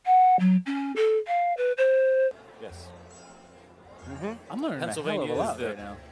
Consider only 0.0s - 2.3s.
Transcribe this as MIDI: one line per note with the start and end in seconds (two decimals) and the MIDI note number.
0.05 0.38 78
0.39 0.56 54
0.66 0.92 61
0.96 1.17 69
1.27 1.53 77
1.57 1.72 71
1.77 2.27 72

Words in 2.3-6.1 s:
Yes. I'm learning a hell of Pennsylvania a lot is the right now.